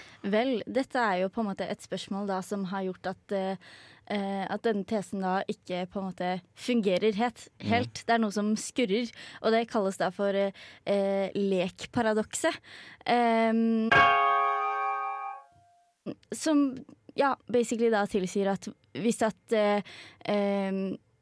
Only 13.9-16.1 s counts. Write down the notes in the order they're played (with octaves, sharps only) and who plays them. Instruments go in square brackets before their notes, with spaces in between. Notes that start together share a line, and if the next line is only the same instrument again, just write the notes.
[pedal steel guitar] G#4 C#5 [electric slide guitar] F5 [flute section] G5 A5 D#6 [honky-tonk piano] G6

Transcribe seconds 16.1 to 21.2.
som ja, basically da tilsier at hvis at eh, em,